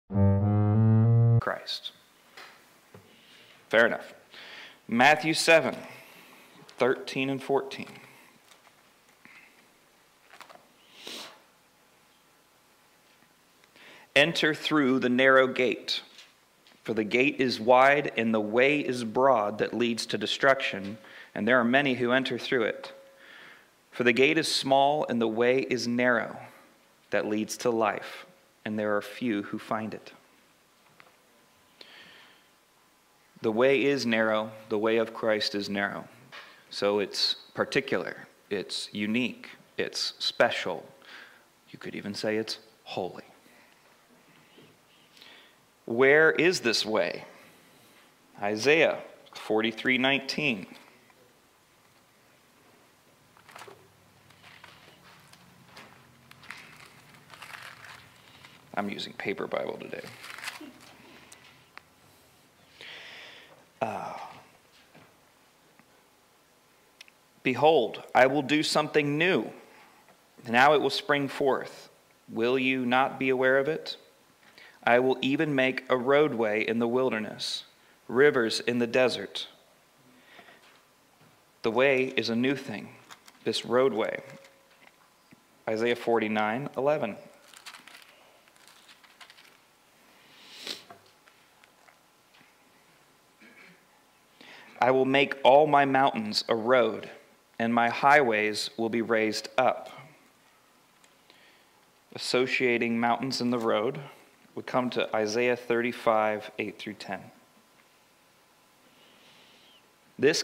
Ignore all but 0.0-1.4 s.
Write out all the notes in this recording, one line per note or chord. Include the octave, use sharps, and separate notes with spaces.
G2
G#2
A2
A#2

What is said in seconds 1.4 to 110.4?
Christ. Fair enough. Matthew 7 13 and 14. Enter through the narrow gate, for the gate is wide and the way is broad that leads to destruction, and there are many who enter through it. For the gate is small and the way is narrow that leads to life and there are few who find it. The way is narrow, the way of Christ is narrow. So it's particular, it's unique, it's special. You could even say it's holy. Where is this way? Isaiah 43:19. I'm using paper Bible today. Uh, Behold, I will do something new. Now it will spring forth. Will you not be aware of it? I will even make a roadway in the wilderness, rivers in the desert. The way is a new thing, this roadway. Isaiah 49 11. I will make all my mountains a road, and my highways will be raised up. Associating mountains and the road, we come to Isaiah 35, 8 through 10. This